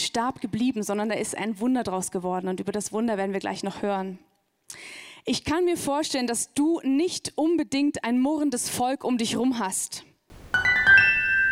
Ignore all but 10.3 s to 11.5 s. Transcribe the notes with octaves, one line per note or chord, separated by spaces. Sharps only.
F#6
B6
A6
G6
E7